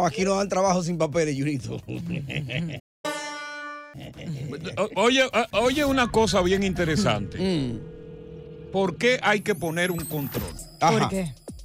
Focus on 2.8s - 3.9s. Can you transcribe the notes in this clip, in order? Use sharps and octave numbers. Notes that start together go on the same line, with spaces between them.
D4